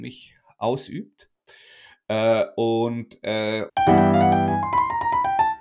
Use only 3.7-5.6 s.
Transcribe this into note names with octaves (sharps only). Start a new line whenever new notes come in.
G5
G2 E3 G3 B3 E4 F#5
G5
F5
F#5
G5
G#5
C6
B5
C6
A#5
A#5
B5
G5
A5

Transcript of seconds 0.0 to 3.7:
mich ausübt. Äh, und, äh,